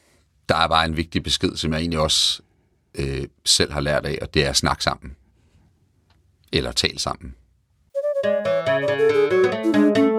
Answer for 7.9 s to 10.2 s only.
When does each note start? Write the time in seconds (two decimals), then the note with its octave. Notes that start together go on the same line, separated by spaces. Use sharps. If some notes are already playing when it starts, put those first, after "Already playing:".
7.95 C#5
8.03 D5
8.15 C#5
8.23 G#3 D5
8.44 E3 C#5
8.66 C#3 E5
8.82 D5
8.88 C#3
8.98 A4
9.09 D3 G#4
9.31 F#3 F#4
9.44 B3
9.52 A3
9.64 E4
9.73 G#3 D4
9.95 A3 C#4